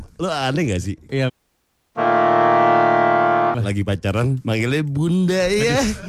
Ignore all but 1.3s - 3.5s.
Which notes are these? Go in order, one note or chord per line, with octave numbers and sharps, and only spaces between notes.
A#2 D#3 A3 A#3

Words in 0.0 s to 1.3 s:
lu aneh gak sih? Iya.